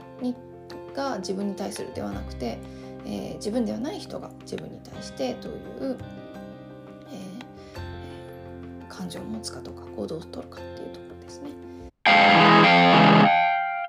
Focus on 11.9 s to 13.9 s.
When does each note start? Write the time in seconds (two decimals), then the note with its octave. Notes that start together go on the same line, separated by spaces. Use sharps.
12.07 G#2 F5 G5
12.35 E3
12.40 G#3
12.63 F2 F5 G5
12.93 C#3 E3 G#3